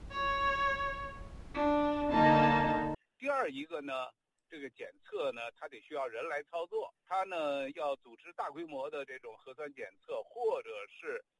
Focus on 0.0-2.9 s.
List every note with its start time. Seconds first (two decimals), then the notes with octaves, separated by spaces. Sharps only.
0.11 C#5
1.54 D4
2.11 D3 A#3 D#4 A5